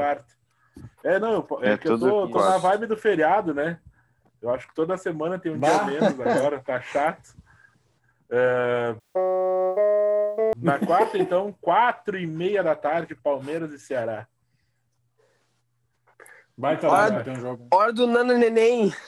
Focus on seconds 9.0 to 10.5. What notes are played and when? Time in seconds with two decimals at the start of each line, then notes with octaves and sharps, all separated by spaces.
9.16 F#3
9.77 G#3
10.38 A3